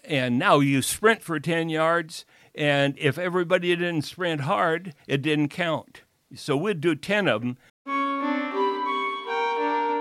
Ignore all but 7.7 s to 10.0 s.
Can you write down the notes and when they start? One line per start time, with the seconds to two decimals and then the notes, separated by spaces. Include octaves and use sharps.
7.87 C#4 C#6
8.20 C4 D4
8.53 G4 B5
8.86 C#6
9.25 A#4 G5
9.58 D4 A#4